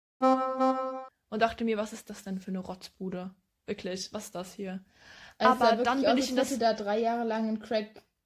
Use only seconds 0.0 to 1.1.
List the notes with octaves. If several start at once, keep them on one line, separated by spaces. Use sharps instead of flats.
C4
C4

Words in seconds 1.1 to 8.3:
und dachte mir, was ist das denn für eine Rotzbude? Wirklich, was ist das hier? Also aber dann bin ich in das hätte da drei Jahre lang ein Crack,